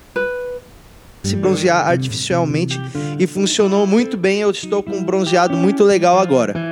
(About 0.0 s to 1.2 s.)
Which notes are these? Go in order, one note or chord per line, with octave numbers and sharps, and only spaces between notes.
B4